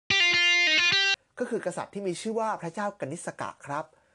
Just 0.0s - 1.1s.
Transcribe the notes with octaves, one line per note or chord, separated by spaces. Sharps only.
G4
F4
F4
D#4
F4
G4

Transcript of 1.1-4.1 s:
ก็คือกษัตริย์ที่มีชื่อว่าพระเจ้ากนิษกะครับ